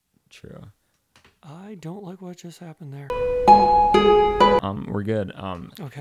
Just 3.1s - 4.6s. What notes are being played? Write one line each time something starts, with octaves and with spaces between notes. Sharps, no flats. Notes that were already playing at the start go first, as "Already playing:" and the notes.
Already playing: B4
G#5
G#4
B4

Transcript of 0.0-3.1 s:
true. I don't like what just happened there.